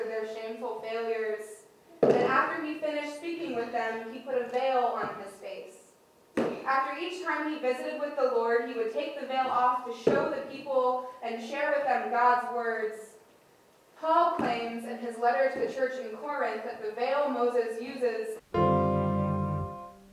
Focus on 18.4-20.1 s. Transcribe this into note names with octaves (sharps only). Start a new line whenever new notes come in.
F#2 D3 D#3 G3 C4 F4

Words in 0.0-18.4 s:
their shameful failures. And after he finished speaking with them, he put a veil on his face. After each time he visited with the Lord, he would take the veil off to show the people and share with them God's words. Paul claims in his letter to the church in Corinth that the veil Moses uses